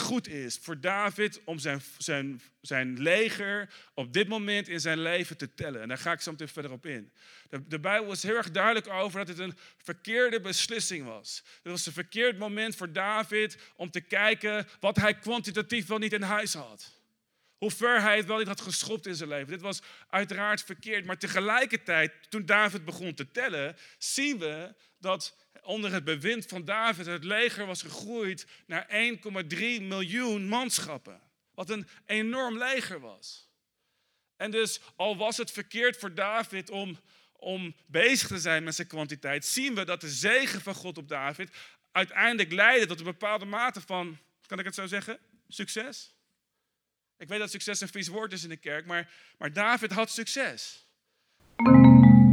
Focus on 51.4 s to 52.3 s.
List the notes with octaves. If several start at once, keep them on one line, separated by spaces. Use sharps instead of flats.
A#3
F2 C3 D#3 C4
G#3
A#3
G#3